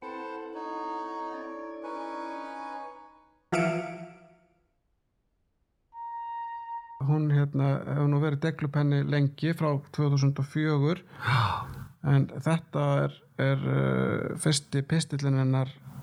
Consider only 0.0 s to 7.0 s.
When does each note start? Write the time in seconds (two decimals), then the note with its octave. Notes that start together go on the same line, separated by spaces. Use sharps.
0.02 C4 E4 A4 B4 C5 F#5 A5
0.54 D#4 C#5
1.34 D4 E4 D5
1.83 C#4 D#4 B4 G#5 C#6
3.52 E3 F3 E5 F5 C#7 D7
5.95 A#5